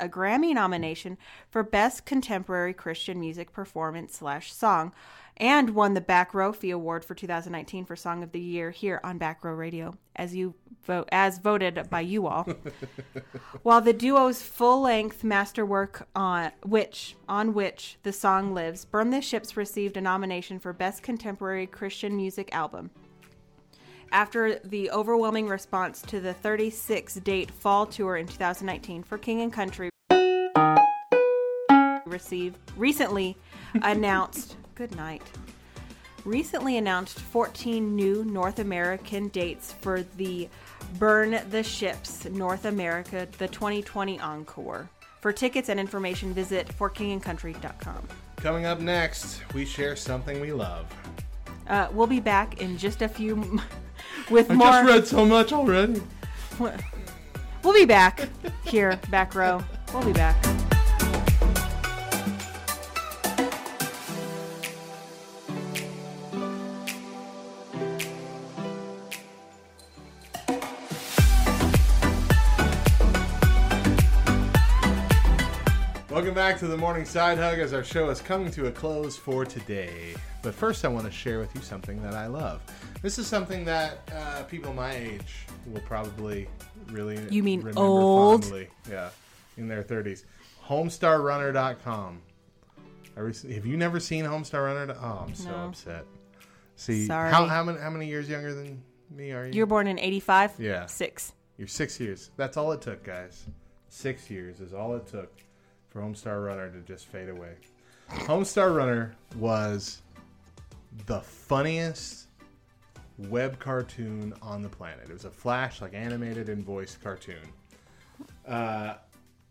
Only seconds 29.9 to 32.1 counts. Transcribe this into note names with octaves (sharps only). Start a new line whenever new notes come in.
F#4
D#3
G#5
B4
C#4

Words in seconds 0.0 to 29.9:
a Grammy nomination for Best Contemporary Christian Music Performance slash Song and won the Back Row Fee Award for 2019 for Song of the Year here on Back Row Radio, as you vote as voted by you all. While the duo's full-length masterwork on which on which the song lives, Burn the Ships received a nomination for Best Contemporary Christian Music Album. After the overwhelming response to the 36-date fall tour in 2019, For King and Country